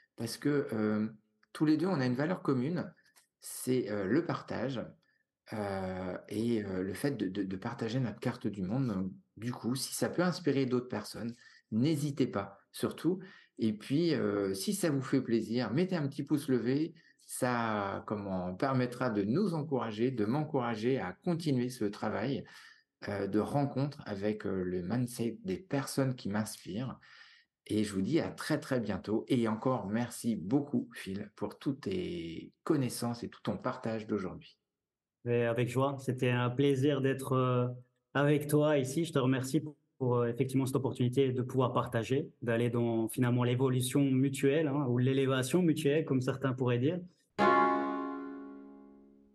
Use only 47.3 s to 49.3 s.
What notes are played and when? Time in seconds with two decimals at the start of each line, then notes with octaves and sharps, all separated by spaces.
47.39 G#3 C#4 F4 F#4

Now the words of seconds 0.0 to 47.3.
Parce que euh, tous les deux, on a une valeur commune, c'est le partage et le fait de, de, partager notre carte du monde. du coup, si ça peut inspirer d'autres personnes, n'hésitez pas, surtout. Et puis, si ça vous fait plaisir, mettez un petit pouce levé. Ça comment, permettra de nous encourager, de m'encourager à continuer ce travail euh, de rencontres avec euh, le mindset des personnes qui m'inspirent. Et je vous dis à très très bientôt. Et encore merci beaucoup Phil pour toutes tes connaissances et tout ton partage d'aujourd'hui. Avec joie, c'était un plaisir d'être euh, avec toi ici. Je te remercie pour effectivement cette opportunité de pouvoir partager, d'aller dans finalement l'évolution mutuelle hein, ou l'élévation mutuelle, comme certains pourraient dire.